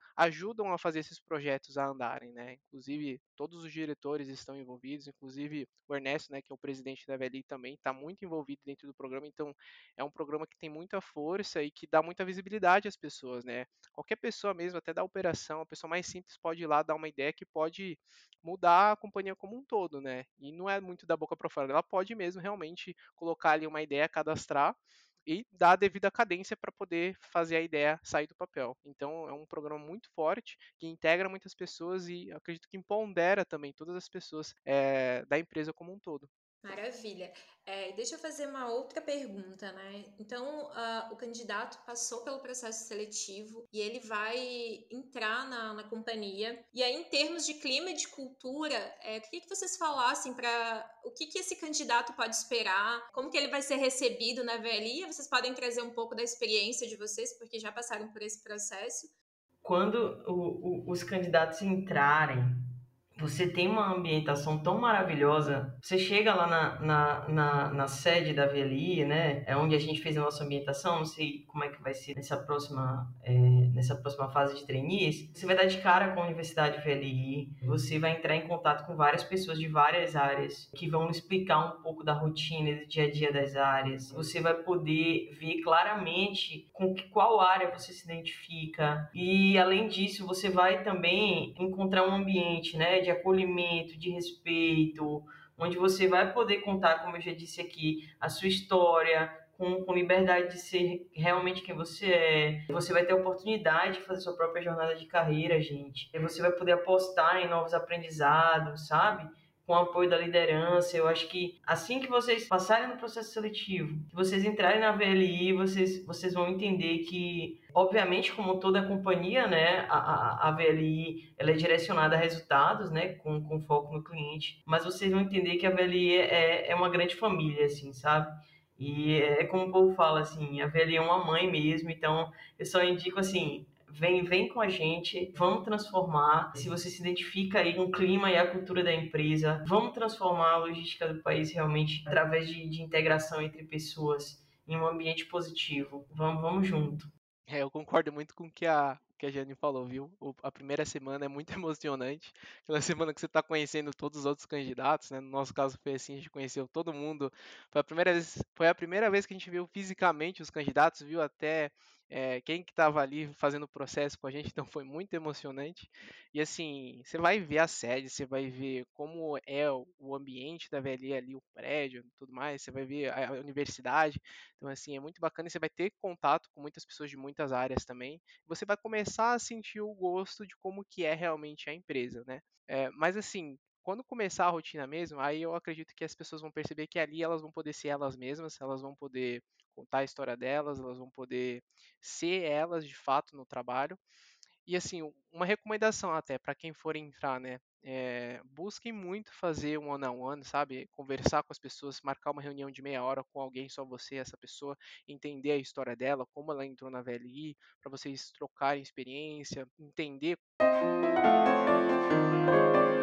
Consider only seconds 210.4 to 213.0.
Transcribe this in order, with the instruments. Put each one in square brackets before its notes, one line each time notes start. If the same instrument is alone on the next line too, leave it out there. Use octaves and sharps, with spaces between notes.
[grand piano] C4 [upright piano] D#5
[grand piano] F3
E4
[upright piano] F#5
[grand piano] A3 [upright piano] F5
[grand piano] C4 [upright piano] C#5
[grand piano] F3 [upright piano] D5
[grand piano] C4
D#3
F4
[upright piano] C5
[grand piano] G#3 [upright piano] C#5
[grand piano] C4 [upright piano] D5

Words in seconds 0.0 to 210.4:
ajudam a fazer esses projetos a andarem, né? Inclusive, todos os diretores estão envolvidos, inclusive o Ernesto, né, que é o presidente da VLI também, está muito envolvido dentro do programa, então é um programa que tem muita força e que dá muita visibilidade às pessoas, né? Qualquer pessoa mesmo, até da operação, a pessoa mais simples pode ir lá dar uma ideia que pode mudar a companhia como um todo, né? E não é muito da boca para fora, ela pode mesmo realmente colocar ali uma ideia, cadastrar e dar a devida cadência para poder fazer a ideia sair do papel. Então é um programa muito forte que integra muitas pessoas e acredito que empodera também todas as pessoas é, da empresa como um todo. Maravilha. É, deixa eu fazer uma outra pergunta, né? Então, uh, o candidato passou pelo processo seletivo e ele vai entrar na, na companhia. E aí, em termos de clima e de cultura, é, queria que vocês falassem para o que, que esse candidato pode esperar, como que ele vai ser recebido na VLI. Vocês podem trazer um pouco da experiência de vocês, porque já passaram por esse processo. Quando o, o, os candidatos entrarem você tem uma ambientação tão maravilhosa. Você chega lá na, na, na, na, sede da VLI, né? É onde a gente fez a nossa ambientação. Não sei como é que vai ser nessa próxima, é, nessa próxima fase de trainees. Você vai dar de cara com a Universidade VLI. Você vai entrar em contato com várias pessoas de várias áreas que vão explicar um pouco da rotina do dia a dia das áreas. Você vai poder ver claramente com que, qual área você se identifica. E além disso, você vai também encontrar um ambiente, né? De acolhimento, de respeito, onde você vai poder contar, como eu já disse aqui, a sua história, com, com, liberdade de ser realmente quem você é. Você vai ter a oportunidade de fazer sua própria jornada de carreira, gente. E você vai poder apostar em novos aprendizados, sabe? Com o apoio da liderança. Eu acho que assim que vocês passarem no processo seletivo, que vocês entrarem na VLI, vocês, vocês vão entender que, obviamente, como toda companhia, né, a, a, a VLI ela é direcionada a resultados, né, com, com foco no cliente, mas vocês vão entender que a VLI é, é uma grande família, assim, sabe? E é como o povo fala, assim, a VLI é uma mãe mesmo, então eu só indico, assim, Vem, vem com a gente, vamos transformar. Se você se identifica aí com o clima e a cultura da empresa, vamos transformar a logística do país realmente através de, de integração entre pessoas em um ambiente positivo. Vamos, vamos junto. É, eu concordo muito com o que a, que a Jane falou, viu? A primeira semana é muito emocionante. Aquela semana que você está conhecendo todos os outros candidatos, né? No nosso caso foi assim, a gente conheceu todo mundo. Foi a primeira vez, foi a primeira vez que a gente viu fisicamente os candidatos, viu até é, quem que estava ali fazendo o processo com a gente, então foi muito emocionante. E assim, você vai ver a sede, você vai ver como é o ambiente da VLI ali, o prédio, tudo mais, você vai ver a universidade. Então assim, é muito bacana e você vai ter contato com muitas pessoas de muitas áreas também. Você vai começar a sentir o gosto de como que é realmente a empresa, né? É, mas assim, quando começar a rotina mesmo, aí eu acredito que as pessoas vão perceber que ali elas vão poder ser elas mesmas, elas vão poder contar a história delas, elas vão poder ser elas de fato no trabalho. E assim, uma recomendação até para quem for entrar, né? É, busquem muito fazer um one-on-one, -on -one, sabe? Conversar com as pessoas, marcar uma reunião de meia hora com alguém, só você, essa pessoa, entender a história dela, como ela entrou na VLI, para vocês trocarem experiência, entender